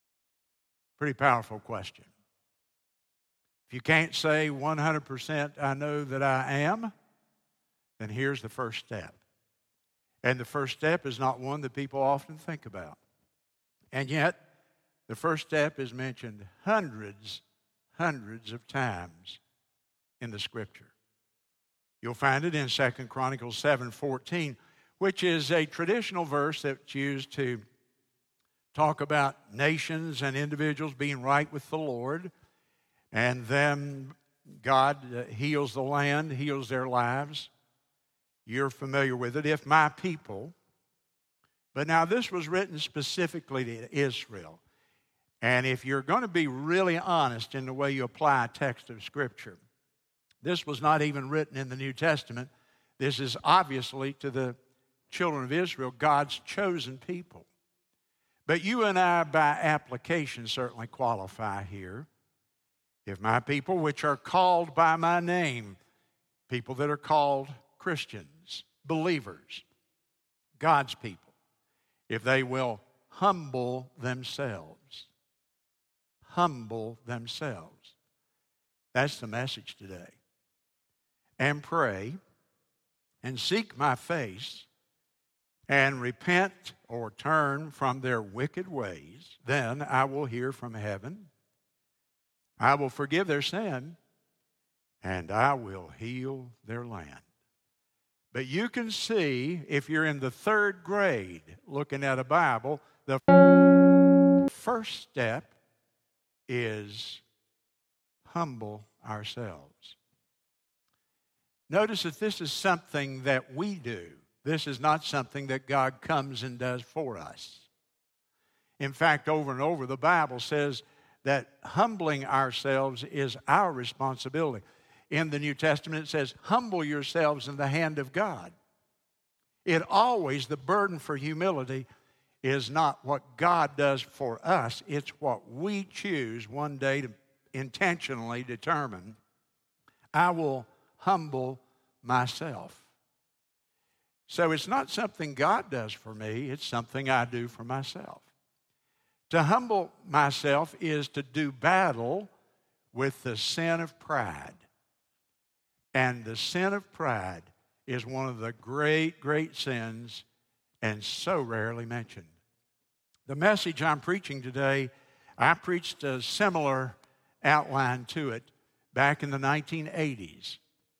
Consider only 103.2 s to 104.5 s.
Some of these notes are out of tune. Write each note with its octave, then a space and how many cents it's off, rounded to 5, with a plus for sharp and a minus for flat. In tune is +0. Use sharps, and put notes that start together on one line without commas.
F3 +40 C#4 +0